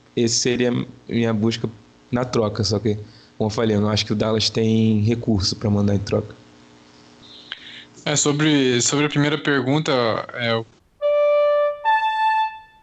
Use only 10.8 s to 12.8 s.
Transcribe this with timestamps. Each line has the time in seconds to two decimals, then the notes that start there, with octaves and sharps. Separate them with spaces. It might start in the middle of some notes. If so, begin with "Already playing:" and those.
11.03 D5
11.86 A5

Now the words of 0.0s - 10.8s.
Esse seria minha busca na troca. Só que, como eu falei, eu não acho que o Dallas tem recurso para mandar em troca. É, sobre, sobre a primeira pergunta, é, eu,